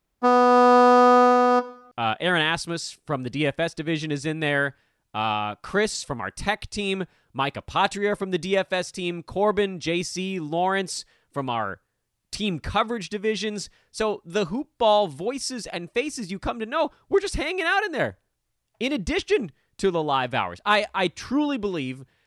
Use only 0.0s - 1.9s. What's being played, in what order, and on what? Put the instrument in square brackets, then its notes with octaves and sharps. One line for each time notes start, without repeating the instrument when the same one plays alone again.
[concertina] B3